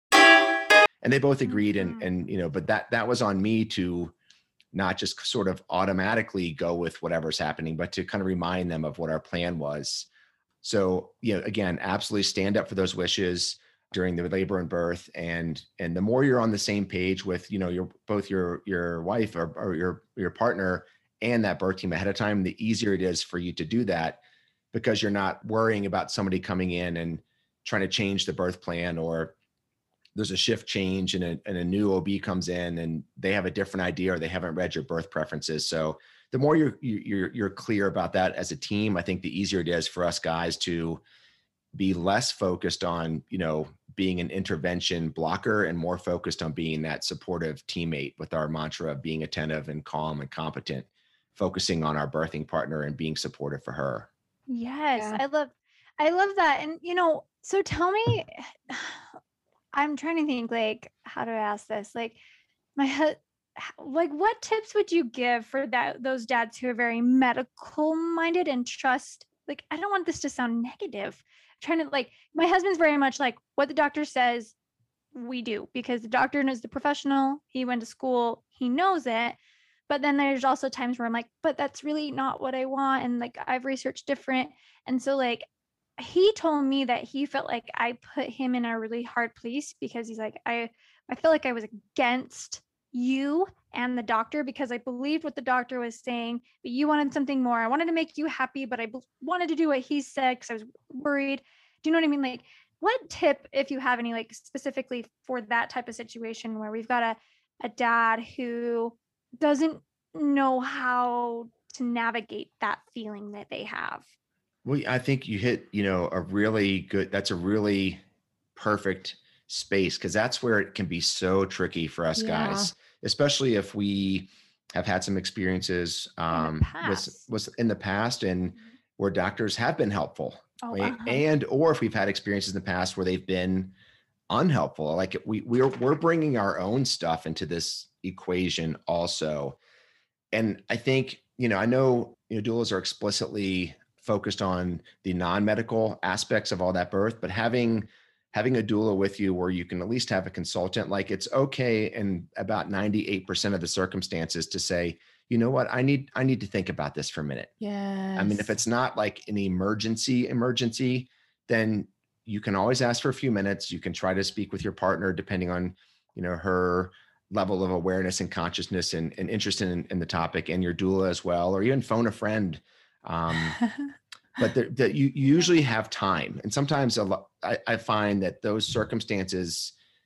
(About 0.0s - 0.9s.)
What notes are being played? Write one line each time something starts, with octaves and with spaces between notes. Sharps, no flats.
E4 G4 C#5
G#4 D#5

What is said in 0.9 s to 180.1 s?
and they both agreed and Mhm. and you know but that that was on me to not just sort of automatically go with whatever's happening but to kind of remind them of what our plan was so you know again absolutely stand up for those wishes during the labor and birth and and the more you're on the same page with you know your both your your wife or, or your your partner and that birth team ahead of time the easier it is for you to do that because you're not worrying about somebody coming in and trying to change the birth plan or there's a shift change and a, and a new OB comes in and they have a different idea or they haven't read your birth preferences. So the more you're you're you're clear about that as a team, I think the easier it is for us guys to be less focused on you know being an intervention blocker and more focused on being that supportive teammate with our mantra of being attentive and calm and competent, focusing on our birthing partner and being supportive for her. Yes, Yeah. I love I love that. And you know, so tell me I'm trying to think like how to ask this. Like my like what tips would you give for that those dads who are very medical minded and trust like I don't want this to sound negative. I'm trying to like my husband's very much like what the doctor says we do because the doctor is the professional. He went to school, he knows it. But then there's also times where I'm like, but that's really not what I want. And like I've researched different. And so like he told me that he felt like I put him in a really hard place because he's like, I I feel like I was against you and the doctor because I believed what the doctor was saying, but you wanted something more. I wanted to make you happy, but I wanted to do what he said because I was worried. Do you know what I mean? Like, what tip, if you have any, like specifically for that type of situation where we've got a, a dad who doesn't know how to navigate that feeling that they have? Well, I think you hit, you know, a really good, that's a really perfect space because that's where it can be so tricky for us yeah. guys, especially if we have had some experiences um, with, with in the past and where doctors have been helpful oh, uh-huh. and or if we've had experiences in the past where they've been unhelpful like we we're we're bringing our own stuff into this equation also and i think you know i know you know doulas are explicitly focused on the non-medical aspects of all that birth but having having a doula with you where you can at least have a consultant like it's okay in about 98% of the circumstances to say you know what? I need i need to think about this for a minute. Yeah i mean if it's not like an emergency emergency then you can always ask for a few minutes. You can try to speak with your partner depending on you know her level of awareness and consciousness and, and interest in, in the topic and your doula as well or even phone a friend um, but that you usually have time. And sometimes a lot, I, I find that those circumstances